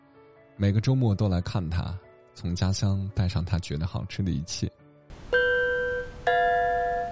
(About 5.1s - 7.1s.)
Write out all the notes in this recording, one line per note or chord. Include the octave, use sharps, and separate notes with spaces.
B4 G6
B4 F5 G#6 A6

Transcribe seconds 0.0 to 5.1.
每个周末都来看他，从家乡带上他觉得好吃的一切，